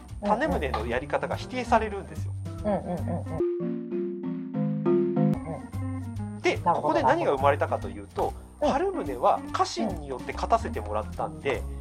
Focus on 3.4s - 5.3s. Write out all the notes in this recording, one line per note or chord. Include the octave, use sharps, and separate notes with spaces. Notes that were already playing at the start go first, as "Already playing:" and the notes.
Already playing: F4
F3 A#3 C#4
G3 C4 F4
F3 G#3 C4
D#3 G#3 C4
G3 C4 F4
D#3 G#3 C4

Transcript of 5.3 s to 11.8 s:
でここで何が生まれたかというと春宗は家臣によって勝たせてもらったんで